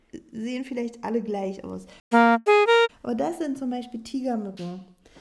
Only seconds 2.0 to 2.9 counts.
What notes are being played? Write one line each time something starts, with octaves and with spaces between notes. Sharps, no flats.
A#3
G#4
A#4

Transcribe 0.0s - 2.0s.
sehen vielleicht alle gleich aus.